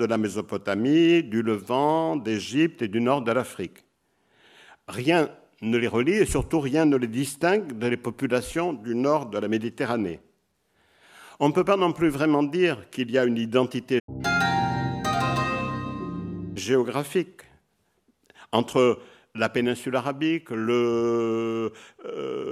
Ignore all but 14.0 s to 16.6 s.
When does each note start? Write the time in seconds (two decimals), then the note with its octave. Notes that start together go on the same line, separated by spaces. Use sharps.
14.08 C2
14.24 F3 F5 G#5
14.40 C2 G5 A#5
14.56 A#2
14.72 C2
14.88 C2
15.04 A#2 D#5 G5
15.13 F5
15.20 C2 C5 D#5
15.36 A#3 C5 D#5
15.52 G2
15.69 A#3
15.84 G2
16.00 F3
16.17 G2